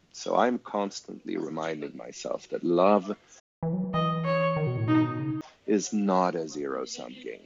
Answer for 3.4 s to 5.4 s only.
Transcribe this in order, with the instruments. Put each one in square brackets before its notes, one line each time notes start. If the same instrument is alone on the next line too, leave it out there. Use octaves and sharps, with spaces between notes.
[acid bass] E3
F#3
[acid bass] E3 [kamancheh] D#5
[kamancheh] C#5
[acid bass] D#3
B2
A2
[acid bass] B2 [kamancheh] D#4
[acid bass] C#3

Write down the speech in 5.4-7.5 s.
is not a zero sum game.